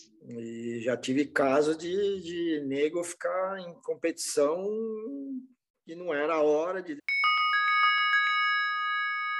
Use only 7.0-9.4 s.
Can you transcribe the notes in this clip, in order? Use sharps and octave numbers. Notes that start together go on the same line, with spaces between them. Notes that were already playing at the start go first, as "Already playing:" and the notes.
C#7
D#6
D#6
G#6
C#7
D#6
D#6
G#6
C#7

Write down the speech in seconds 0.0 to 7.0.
E já tive caso de, de nego ficar em competição e não era a hora de